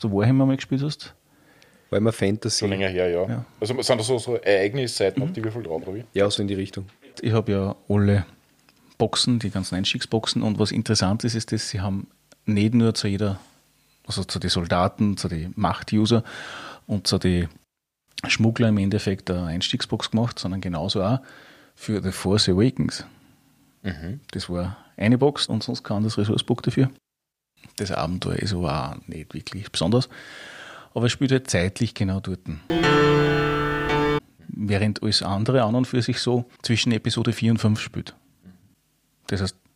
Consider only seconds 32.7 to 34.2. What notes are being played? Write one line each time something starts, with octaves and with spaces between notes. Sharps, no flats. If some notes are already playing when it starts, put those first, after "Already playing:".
Already playing: E3 F3
D3
D3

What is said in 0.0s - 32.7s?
du Warhammer mal gespielt hast. Warhammer Fantasy. Schon länger her, ja. Ja. Also sind da so, so Ereignisseiten auf die Würfel drauf, oder wie? Ja, so in die Richtung. Ich habe ja alle Boxen, die ganzen Einstiegsboxen und was interessant ist, ist, dass sie haben nicht nur zu jeder, also zu den Soldaten, zu den Machtuser und zu den Schmuggler im Endeffekt eine Einstiegsbox gemacht, sondern genauso auch für The Force Awakens. Das war eine Box und sonst kein anderes Ressourcebook dafür. Das Abenteuer ist aber auch nicht wirklich besonders. Aber es spielt halt zeitlich genau dort.